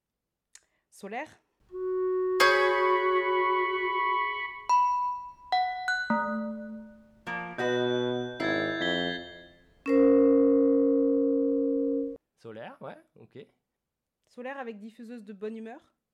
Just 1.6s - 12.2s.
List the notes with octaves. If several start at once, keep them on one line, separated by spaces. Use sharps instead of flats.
F#4
G#4 C#5 B5 C#6 G6
B5
F#5
F#6
A3
F3 A#3
B2 F#4 B4 D#5 G6
G#1 E4 G#6 A6 C7
F2 G#6 B6 G7
C#4 A#4 C5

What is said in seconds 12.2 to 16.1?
Solaire, ouais, ok. Solaire avec diffuseuse de bonne humeur.